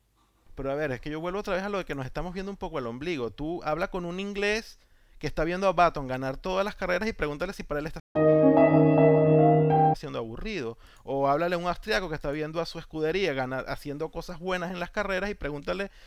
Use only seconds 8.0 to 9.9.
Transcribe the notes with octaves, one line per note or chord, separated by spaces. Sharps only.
D#3 D#5
C#4
E5
D#3
D#3 E5
D#3
F5
D#3
G5